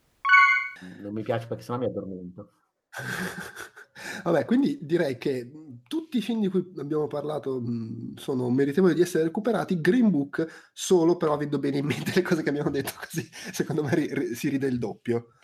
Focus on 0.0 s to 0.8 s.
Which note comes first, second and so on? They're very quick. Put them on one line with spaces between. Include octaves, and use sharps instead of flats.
C#6 F#6 C#7 C7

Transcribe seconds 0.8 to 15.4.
non, mi piace perché sennò mi addormento. Vabbè, quindi direi che tutti i film di cui abbiamo parlato mh, sono meritevoli di essere recuperati. Green Book solo, però avendo bene in mente le cose che abbiamo detto, così secondo me ri- ri- si ride il doppio.